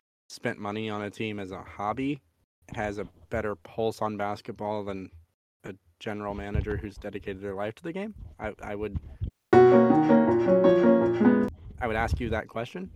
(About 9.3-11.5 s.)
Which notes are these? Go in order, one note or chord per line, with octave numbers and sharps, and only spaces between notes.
B2 F#4
A#3 C#4
D#3
A#3 C#4
A#2
F#3 C#4
F3 C#5
A#3 C#4
A#2
G#3 B3